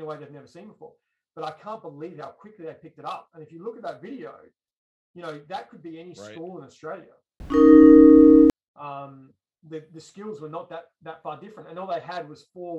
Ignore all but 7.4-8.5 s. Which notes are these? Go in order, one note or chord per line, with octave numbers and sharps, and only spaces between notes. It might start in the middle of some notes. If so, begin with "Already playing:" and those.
C#4 D#4 A#4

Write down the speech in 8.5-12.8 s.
Um, the, the skills were not that that far different. And all they had was four